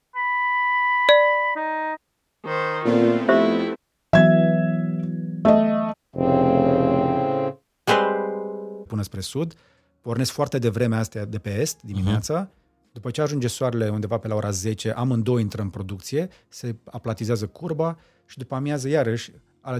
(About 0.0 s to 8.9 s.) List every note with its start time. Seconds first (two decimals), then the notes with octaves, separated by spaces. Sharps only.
0.16 B5
1.09 D5
1.56 D#4
2.45 D#3 C5
2.85 A#2 A3 B3 C4 F4
3.29 F2 E4 G4 C5 E5
4.13 E3 F#3 B3 E5 G#6
5.45 A3 D#5
6.16 F1 A2 C#3 C4
7.87 G3 G#3 C4 B4 C5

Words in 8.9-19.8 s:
pună spre sud, pornesc foarte devreme astea de pe est, dimineața, uh-huh. După ce ajunge soarele undeva pe la ora 10, amândouă intră în producție, se aplatizează curba și după amiază iarăși, alea